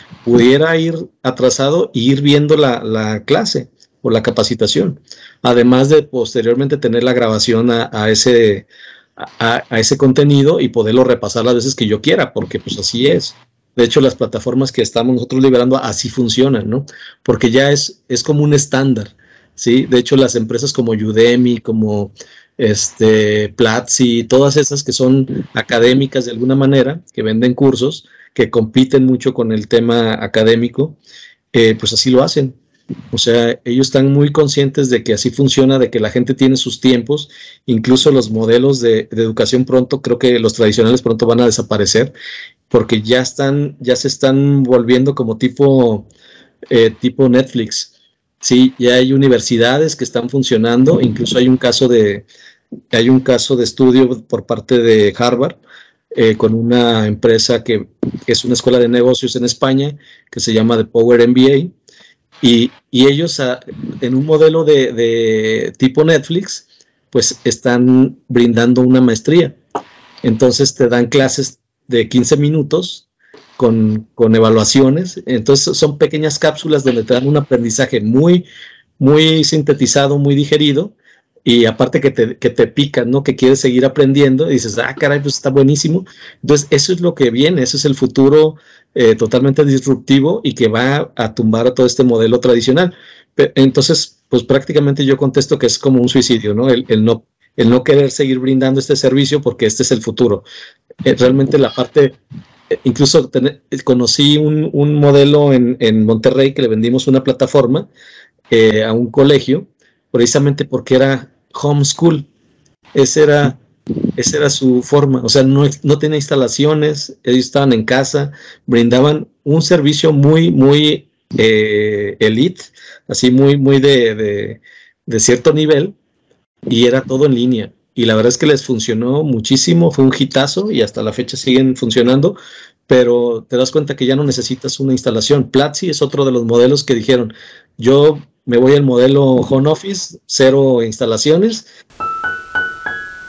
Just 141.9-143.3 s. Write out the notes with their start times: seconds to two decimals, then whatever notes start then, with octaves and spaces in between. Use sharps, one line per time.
142.00 E6
142.24 F#6
142.55 F#6
142.86 G#6